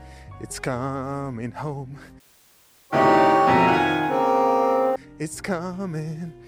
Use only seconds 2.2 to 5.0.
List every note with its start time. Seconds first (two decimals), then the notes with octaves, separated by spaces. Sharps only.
2.93 D2 A2 C3 E3 D#4 G4 C#5 D5
3.47 F2 B2 E5 G#5 A#5
3.67 D#3 F4 F#5 G#5
4.09 C#3 A#3 C4